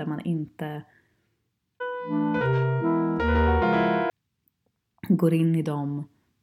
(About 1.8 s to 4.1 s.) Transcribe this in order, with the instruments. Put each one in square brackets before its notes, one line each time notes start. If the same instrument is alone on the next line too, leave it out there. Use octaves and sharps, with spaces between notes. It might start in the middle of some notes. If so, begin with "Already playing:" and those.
Already playing: [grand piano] B4
[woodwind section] E3 A3 D4
[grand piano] B4
[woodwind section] C3 [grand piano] A#4
[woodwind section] E3 G#3 B3 E4
[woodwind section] D#2 [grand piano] A#4
[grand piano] B4
A#4
F#4
[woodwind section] C#3 F3 G#3 [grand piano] F4
[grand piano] E4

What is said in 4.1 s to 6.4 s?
går in i de